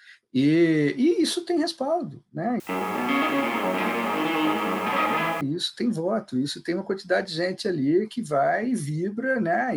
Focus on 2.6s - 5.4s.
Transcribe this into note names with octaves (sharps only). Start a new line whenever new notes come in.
F#2
G#2
B2
C#3
D#3
B2
C#3
A#2
G#2
F#2
F#2
G#2
A#2
A#2
G#2
D#3
E3
D#3
G#2
G#2
F#2
G#2
B2
F#2
G#2
G#2
D#3
E3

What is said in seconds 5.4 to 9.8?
Isso tem voto, isso tem uma quantidade de gente ali que vai, vibra, né?